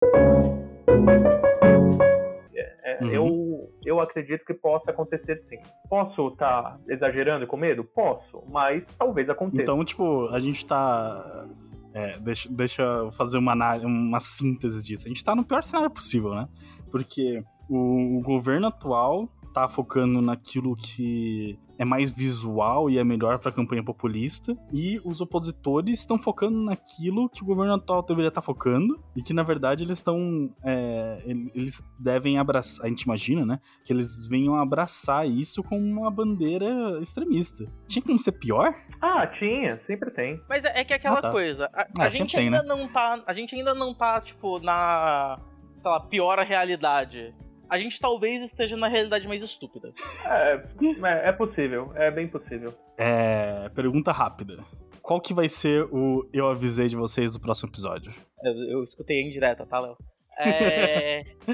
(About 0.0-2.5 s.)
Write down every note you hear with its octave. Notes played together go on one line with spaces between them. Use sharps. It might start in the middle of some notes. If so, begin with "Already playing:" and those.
B4
D2 C#3 G#3 C#5
C#2 B2 G#3 B4
C#5
D5
C#5
F#2 C#3 F#3 A3 C#5
C#5